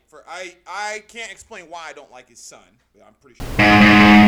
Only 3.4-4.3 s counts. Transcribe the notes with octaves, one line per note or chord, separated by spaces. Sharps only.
G#2
G#2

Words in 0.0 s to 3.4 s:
for I I can't explain why I don't like his son, but I'm pretty